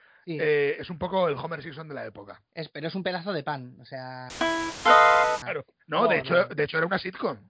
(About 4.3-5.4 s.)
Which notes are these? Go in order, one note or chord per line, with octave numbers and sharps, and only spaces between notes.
E4
A4 B4 D#5 F5 C6